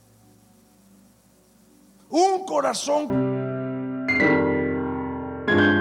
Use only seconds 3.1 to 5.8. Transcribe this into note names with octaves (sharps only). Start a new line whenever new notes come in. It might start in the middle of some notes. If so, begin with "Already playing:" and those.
Already playing: C3 G3
C7
F2 D#3 G3 B6
G2 F3 G#3 G#6
G6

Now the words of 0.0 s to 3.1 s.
Un corazón